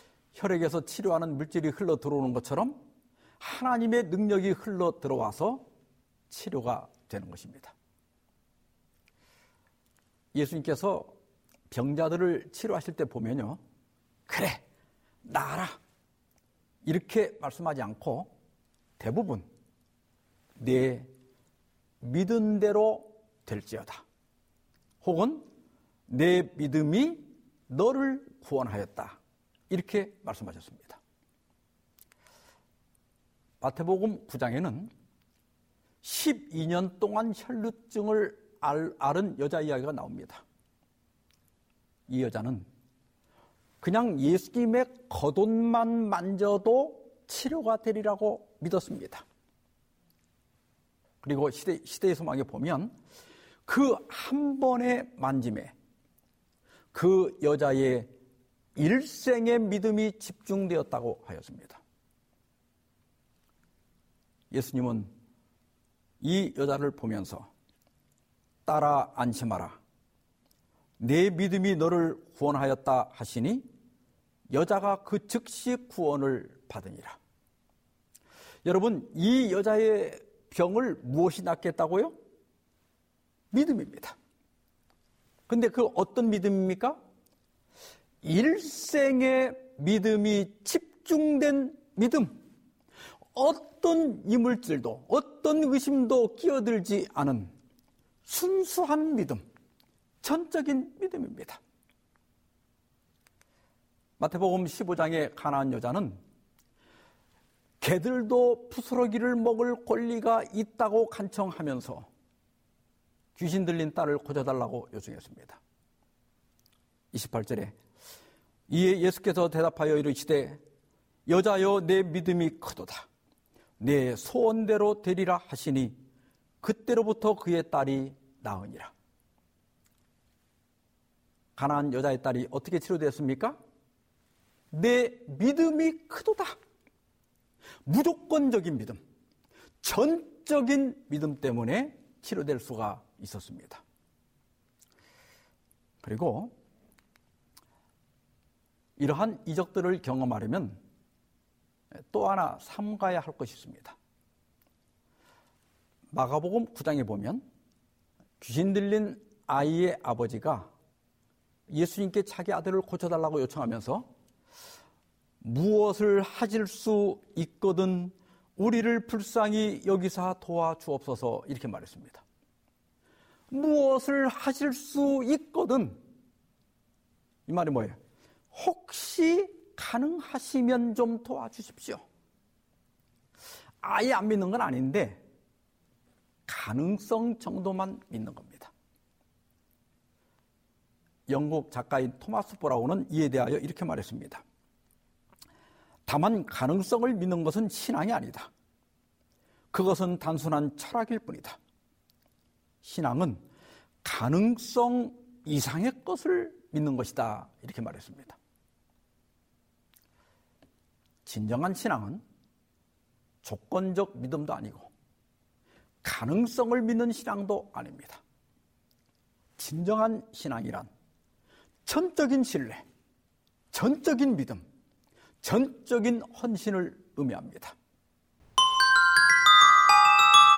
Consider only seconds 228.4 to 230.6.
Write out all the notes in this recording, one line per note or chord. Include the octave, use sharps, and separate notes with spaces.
C6
G6
F6
G#6
B6
D#6
D6
G#5
E7
E6
D6